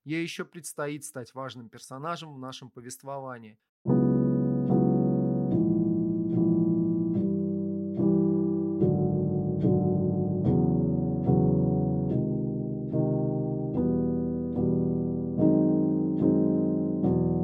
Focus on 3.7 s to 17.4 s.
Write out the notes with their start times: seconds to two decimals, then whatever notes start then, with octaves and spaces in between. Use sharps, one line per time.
3.85 C#2 C#3 F#3 B3 E4
4.68 C#2 C#3 F#3 B3 E4
5.50 A#1 G#2 E3
6.32 A#1 G#2 E3
7.15 G2 E3 G3
7.97 G2 E3 G3
8.80 G#1 F#2 D3
9.62 G#1 F#2 D3
10.44 E2 C#3 F#3 B3
11.26 E2 C#3 F#3 B3
12.09 C#2 C3 D#3
12.91 C#2 C3 D#3
13.73 E2 B2 G3 B3
14.56 E2 B2 G3 B3
15.37 F#2 D#3 G#3 C4 D#4
16.20 F#2 D#3 G#3 C4 D#4
17.03 E2 B2 F#3